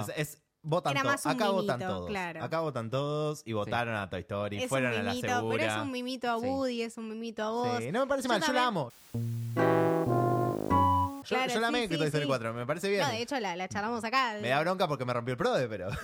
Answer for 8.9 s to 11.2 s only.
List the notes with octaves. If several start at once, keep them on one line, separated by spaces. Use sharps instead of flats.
A#2
E3 C#4 F#4 G4 D#5
G#1 B2 F4
F#2 C#4 B5